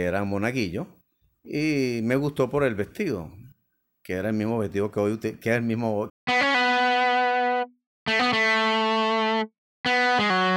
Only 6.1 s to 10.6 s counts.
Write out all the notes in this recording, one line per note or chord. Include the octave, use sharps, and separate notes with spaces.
B3
C#4
B3
A3
B3
A3
B3
G#3
F#3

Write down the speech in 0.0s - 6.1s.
eran monaguillos y me gustó por el vestido, que era el mismo vestido que hoy que es el mismo